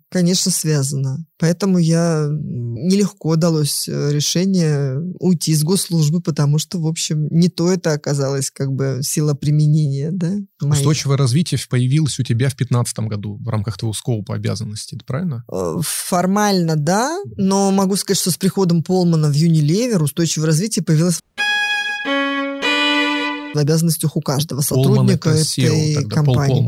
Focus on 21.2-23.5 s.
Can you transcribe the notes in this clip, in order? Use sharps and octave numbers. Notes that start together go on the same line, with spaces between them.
G#5
C#4
D4 B4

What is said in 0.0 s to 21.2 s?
Конечно, связано. Поэтому я нелегко далось э, решение уйти из госслужбы, потому что, в общем, не то это оказалось как бы сила применения, да? Моих. Устойчивое развитие появилось у тебя в 2015 году в рамках твоего скопа обязанностей, это правильно? Э, формально, да, но могу сказать, что с приходом Полмана в Unilever устойчивое развитие появилось